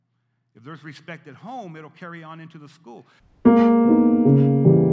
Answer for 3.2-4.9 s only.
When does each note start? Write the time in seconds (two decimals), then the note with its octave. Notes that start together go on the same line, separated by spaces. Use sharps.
3.45 G#3 A#3
3.85 B3 D#4
4.25 C#3
4.65 E3 G3